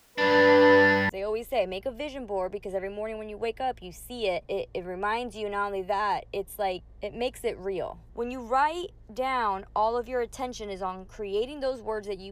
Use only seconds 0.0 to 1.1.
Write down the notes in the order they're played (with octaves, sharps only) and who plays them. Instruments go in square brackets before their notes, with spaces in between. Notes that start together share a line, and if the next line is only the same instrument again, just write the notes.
[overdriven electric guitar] G2 D4 [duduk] B4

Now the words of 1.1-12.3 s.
They always say make a vision board because every morning when you wake up, you see it. It, it reminds you not only that, it's like it makes it real. When you write down, all of your attention is on creating those words that you